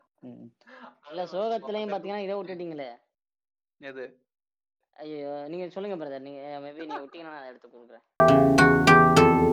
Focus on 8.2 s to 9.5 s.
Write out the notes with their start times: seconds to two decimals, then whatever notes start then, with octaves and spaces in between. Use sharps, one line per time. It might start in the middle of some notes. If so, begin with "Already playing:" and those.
Already playing: E2 E3 G4 A4
8.28 C#3
8.58 E2 F#4
8.87 E2 G4
9.16 F2 A4